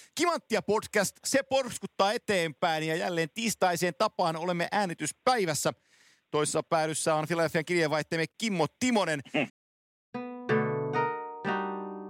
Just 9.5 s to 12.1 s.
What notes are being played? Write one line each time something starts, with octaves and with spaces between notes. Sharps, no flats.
B3
B2 D3 A3
A#4 D#5 F#5
G3 D4 D#4 F#4